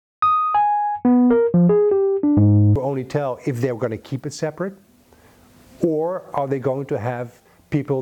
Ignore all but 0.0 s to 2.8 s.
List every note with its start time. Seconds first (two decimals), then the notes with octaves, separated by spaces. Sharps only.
0.22 D#6
0.55 G#5
1.05 B3
1.31 A#4
1.54 F3
1.69 G#4
1.91 G4
2.23 D4
2.37 G#2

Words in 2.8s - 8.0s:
will only tell if they're going to keep it separate or are they going to have people